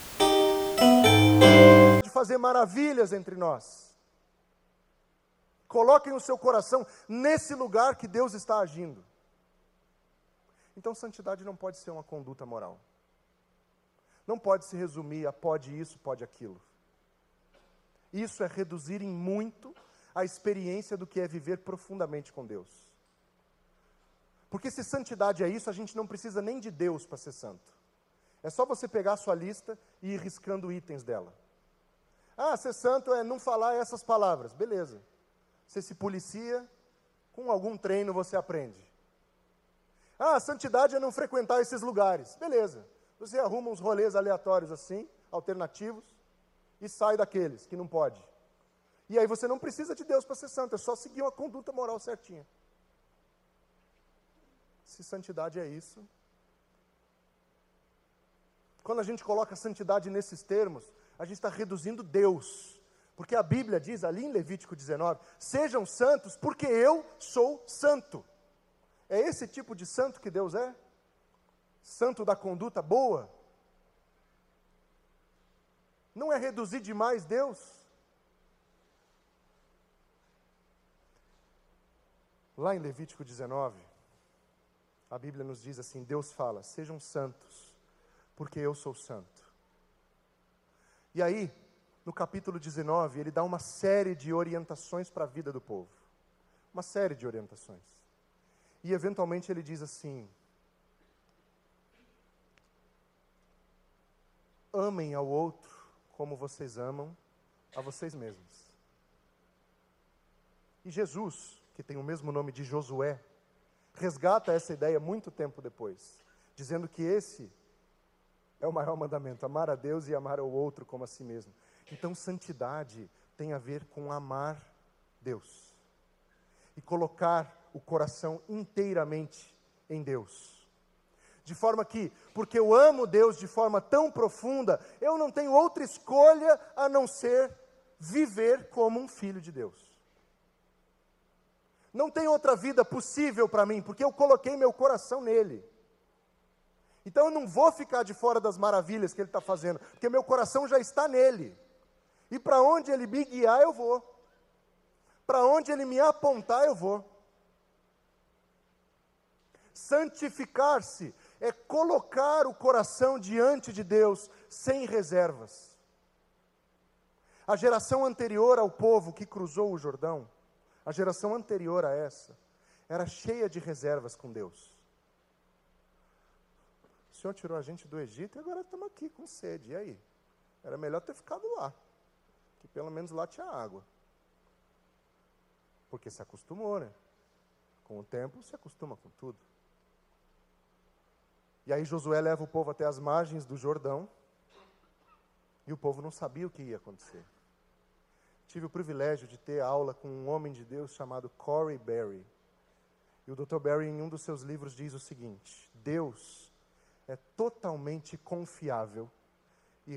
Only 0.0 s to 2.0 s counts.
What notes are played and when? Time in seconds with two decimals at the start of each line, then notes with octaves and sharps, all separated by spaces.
0.20 D#4 G4
0.78 B3 E5
1.04 G#2 A4 G5
1.41 G2 E4 G4 C5